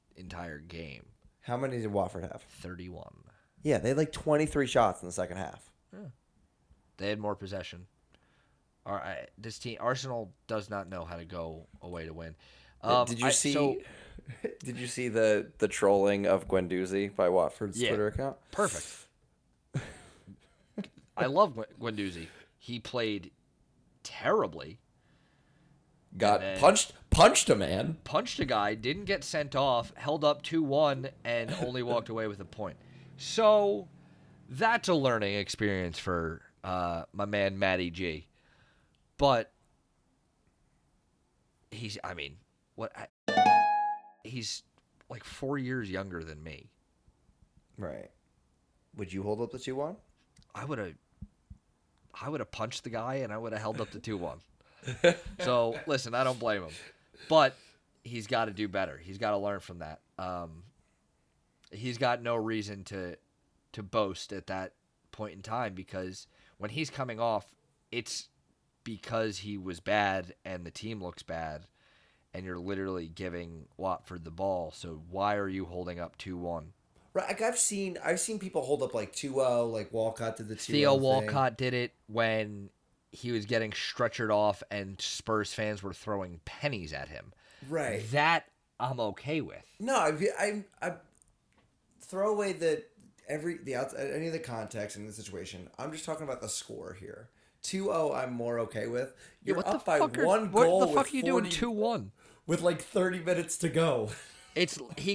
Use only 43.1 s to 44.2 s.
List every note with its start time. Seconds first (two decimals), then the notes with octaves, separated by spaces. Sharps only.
43.28 D5
43.37 F#5
43.46 G#5